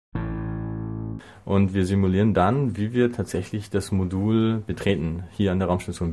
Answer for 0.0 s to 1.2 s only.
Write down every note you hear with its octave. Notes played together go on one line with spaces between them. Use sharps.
A1 A2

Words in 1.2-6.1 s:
Und wir simulieren dann, wie wir tatsächlich das Modul betreten, hier an der Raumstation.